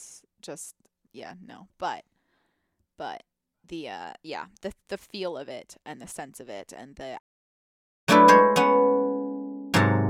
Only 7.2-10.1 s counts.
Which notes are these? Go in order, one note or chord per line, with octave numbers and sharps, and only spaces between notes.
F#3 A3 D4 E4 A4 B4
G#3 C5 C#5
B3 C#4 F#5
G#2 C3 F#3 A#4 F#5 A5